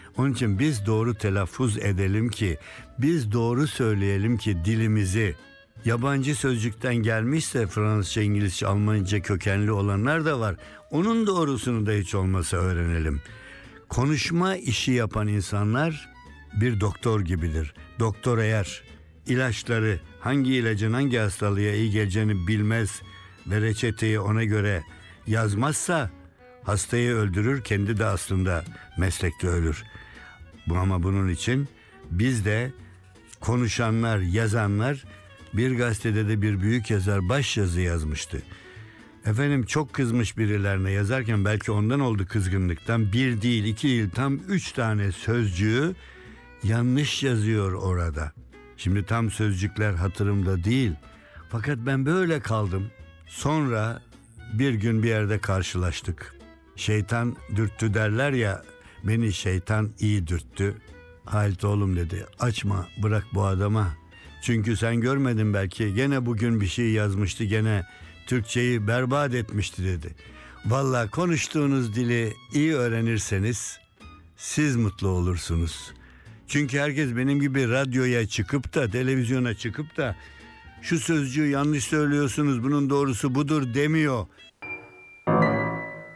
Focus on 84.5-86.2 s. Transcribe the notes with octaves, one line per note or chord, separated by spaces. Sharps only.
D7
A1
B6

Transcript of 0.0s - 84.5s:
Onun için biz doğru telaffuz edelim ki, biz doğru söyleyelim ki dilimizi yabancı sözcükten gelmişse Fransızca, İngilizce, Almanca kökenli olanlar da var. Onun doğrusunu da hiç olmasa öğrenelim. Konuşma işi yapan insanlar bir doktor gibidir. Doktor eğer ilaçları hangi ilacın hangi hastalığa iyi geleceğini bilmez ve reçeteyi ona göre yazmazsa hastayı öldürür kendi de aslında meslekte ölür. Bu ama bunun için biz de konuşanlar, yazanlar bir gazetede de bir büyük yazar baş yazı yazmıştı. Efendim çok kızmış birilerine yazarken belki ondan oldu kızgınlıktan bir değil iki değil tam üç tane sözcüğü yanlış yazıyor orada. Şimdi tam sözcükler hatırımda değil. Fakat ben böyle kaldım. Sonra bir gün bir yerde karşılaştık. Şeytan dürttü derler ya beni şeytan iyi dürttü. Halit oğlum dedi açma bırak bu adama. Çünkü sen görmedin belki gene bugün bir şey yazmıştı gene Türkçeyi berbat etmişti dedi. Valla konuştuğunuz dili iyi öğrenirseniz siz mutlu olursunuz. Çünkü herkes benim gibi radyoya çıkıp da televizyona çıkıp da şu sözcüğü yanlış söylüyorsunuz bunun doğrusu budur demiyor.